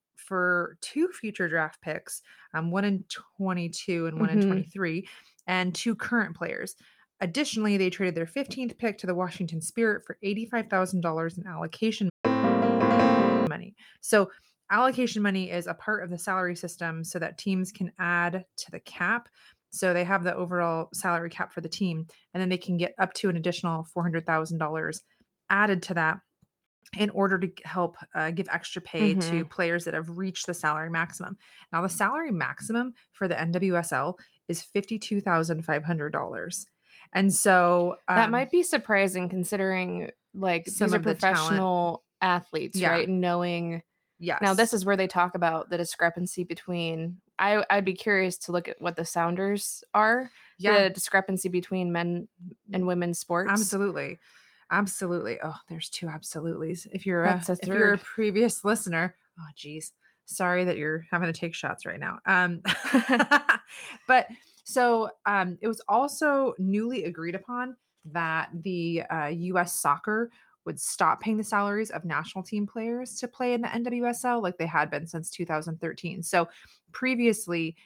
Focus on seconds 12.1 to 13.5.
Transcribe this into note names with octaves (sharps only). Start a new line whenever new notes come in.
A2 C4
G3 A#3
A#3
A2 C4
A#3
A2 C4
G3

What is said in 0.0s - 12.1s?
for two future draft picks, um, one in 22 and one in Mhm. 23, and two current players. Additionally, they traded their 15th pick to the Washington Spirit for $85,000 in allocation